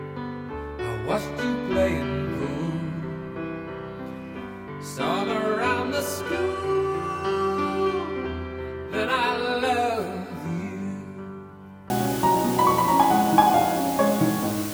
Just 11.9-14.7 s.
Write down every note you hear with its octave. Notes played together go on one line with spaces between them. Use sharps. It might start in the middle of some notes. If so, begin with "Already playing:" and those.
Already playing: C#2 B2 F#5 G#5
C#4
F#3 A#5
B2
B5
F2 C#6
B5
C#4 A#5
G#5
G#3 F#5
D#3
G#5
F#5
F2 F5
C#4
G#3 C#5
D#3
G#2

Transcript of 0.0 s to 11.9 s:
I watched you playing pool, saw around the school that I love you.